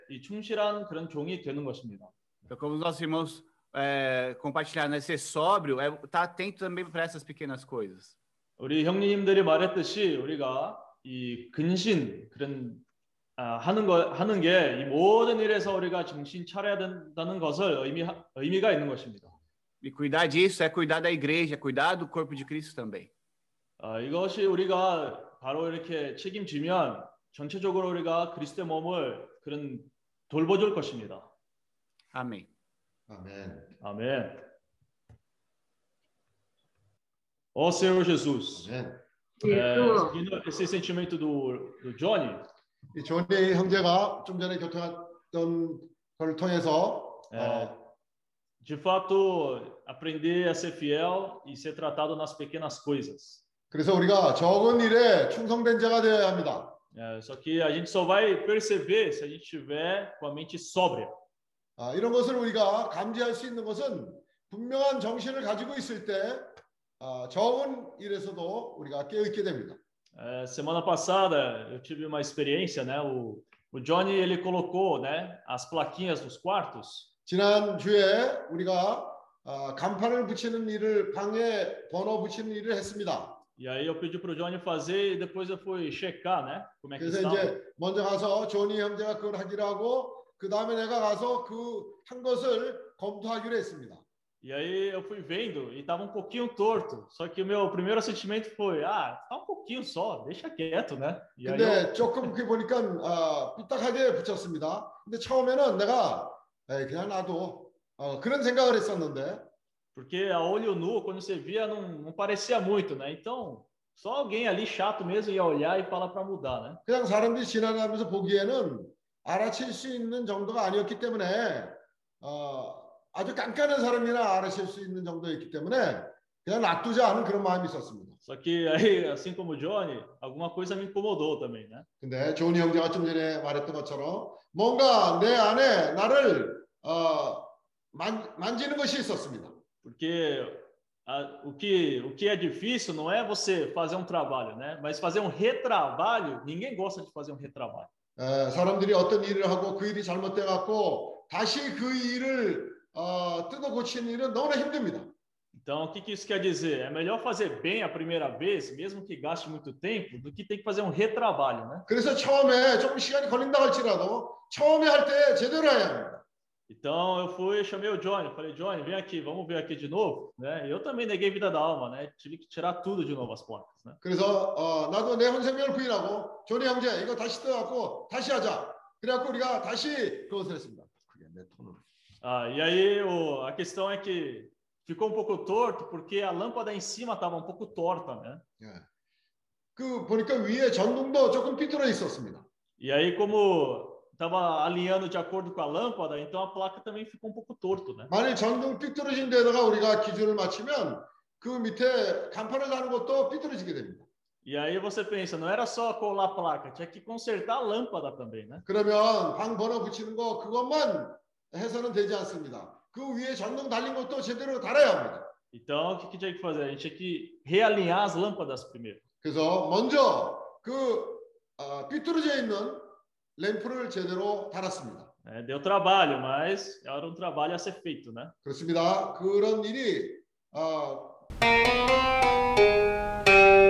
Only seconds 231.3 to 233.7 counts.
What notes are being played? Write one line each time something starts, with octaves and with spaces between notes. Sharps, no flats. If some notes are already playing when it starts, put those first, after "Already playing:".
A#3
B3
C4
B3
G#3
G3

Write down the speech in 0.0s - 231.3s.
이 충실한 그런 종이 되는 것입니다. Então, como nossos irmãos é, compartilharam, né? ser sóbrio, é estar atento também para essas pequenas coisas. 우리 형님들이 말했듯이 우리가 이 근신 그런 아, 하는 거 하는 게이 모든 일에서 우리가 정신 차려야 된다는 것을 의미 의미가 있는 것입니다. E cuidar disso é cuidar da igreja, cuidar do corpo de Cristo também. 아, 이것이 우리가 바로 이렇게 책임지면 전체적으로 우리가 그리스도의 몸을 그런 돌봐줄 것입니다. Amém. 아멘. 아멘. Ó Senhor Jesus, 아멘. é, esse sentimento do, do Johnny, 이 조니 형제가 좀 전에 교통했던 걸 통해서 어, de fato aprender a ser fiel e ser tratado nas pequenas coisas. 그래서 우리가 적은 일에 충성된 자가 되어야 합니다. É, só que a gente só vai perceber se a gente tiver com a mente sóbria. 아, 이런 것을 우리가 감지할 수 있는 것은 분명한 정신을 가지고 있을 때 아, 적은 일에서도 우리가 깨어있게 됩니다. É, semana passada eu tive uma experiência, né? O, o Johnny ele colocou, né, as plaquinhas nos quartos. 지난 주에 우리가 아, 간판을 붙이는 일을 방에 번호 붙이는 일을 했습니다. E aí eu pedi para o Johnny fazer e depois eu fui checar, né? Como é que 그래서 estava. 이제 먼저 가서 조니 형제가 그걸 하기로 하고 그 다음에 내가 가서 그한 것을 검토하기로 했습니다. E aí eu fui vendo e estava um pouquinho torto. Só que o meu primeiro sentimento foi, ah, tá um pouquinho só, deixa quieto, né? E aí eu, 근데 조금 그렇게 보니까 아, 삐딱하게 붙였습니다. 근데 처음에는 내가 에이, 그냥 놔둬 어, 그런 생각을 했었는데 porque a olho nu, quando você via, não, não parecia muito, né? Então, só alguém ali chato mesmo ia olhar e falar para mudar, né? 그냥 사람들이 지나가면서 보기에는 알아챌 수 있는 정도가 아니었기 때문에 어, 아주 깐깐한 사람이나 알아챌 수 있는 정도였기 때문에 그냥 놔두자 하는 그런 마음이 있었습니다. Só que aí, assim como Johnny, alguma coisa me incomodou também, né? 근데 조니 형제가 좀 전에 말했던 것처럼 뭔가 내 안에 나를 어, 만, 만지는 것이 있었습니다. Porque a, o, que, o que é difícil não é você fazer um trabalho, né? Mas fazer um retrabalho, ninguém gosta de fazer um retrabalho. 에, 사람들이 어떤 일을 하고 그 일이 잘못돼 갖고 다시 그 일을 어, 뜯어 고치는 일은 너무나 힘듭니다. Então, o que, que isso quer dizer? É melhor fazer bem a primeira vez, mesmo que gaste muito tempo, do que ter que fazer um retrabalho, né? 그래서 처음에 조금 시간이 걸린다 할지라도 처음에 할때 제대로 해야 합니다. Então, eu fui, chamei o Johnny, falei, Johnny, vem aqui, vamos ver aqui de novo, né? Eu também neguei vida da alma, né? Tive que tirar tudo de novo as placas, né? 그래서 어, 나도 내 혼생명을 부인하고 조니 형제 이거 다시 뜯어갖고 다시 하자. 그래갖고 우리가 다시 그것을 했습니다. 그게 내 톤으로. Ah, e aí o, a questão é que ficou um pouco torto porque a lâmpada em cima estava um pouco torta, né? 예. 그 보니까 위에 전등도 조금 삐뚤어 있었습니다. E aí como estava alinhando de acordo com a lâmpada, então a placa também ficou um pouco torto, né? 만일 전등 삐뚤어진 데다가 우리가 기준을 맞추면 그 밑에 간판을 다는 것도 삐뚤어지게 됩니다. E aí você pensa, não era só colar a placa, tinha que consertar a lâmpada também, né? 그러면 방 번호 붙이는 거 그것만 해서는 되지 않습니다. 그 위에 전등 달린 것도 제대로 달아야 합니다. Então o que, que tinha que fazer? A gente tinha que realinhar as lâmpadas primeiro. 그래서 먼저 그 어, 삐뚤어져 있는 램프를 제대로 달았습니다. né? Deu trabalho, mas era um trabalho a ser feito, né? 그렇습니다. 그런 일이 어,